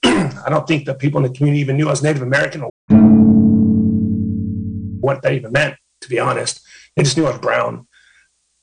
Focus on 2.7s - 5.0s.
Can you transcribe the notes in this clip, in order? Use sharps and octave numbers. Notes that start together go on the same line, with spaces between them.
F#1 G#2 A3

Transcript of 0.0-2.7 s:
I don't think the people in the community even knew I was Native American or